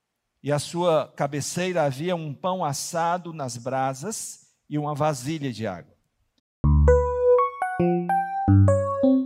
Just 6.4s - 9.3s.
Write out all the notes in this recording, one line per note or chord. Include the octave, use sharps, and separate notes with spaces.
D2
B4
C#6
F#5
F3
G5
G2
C#5
C4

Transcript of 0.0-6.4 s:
e à sua cabeceira havia um pão assado nas brasas e uma vasilha de água.